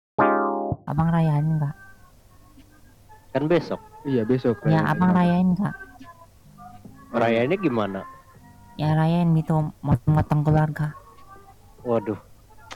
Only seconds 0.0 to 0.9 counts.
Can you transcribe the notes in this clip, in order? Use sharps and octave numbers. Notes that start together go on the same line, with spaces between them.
G#3 C#4 D#4 F4 G4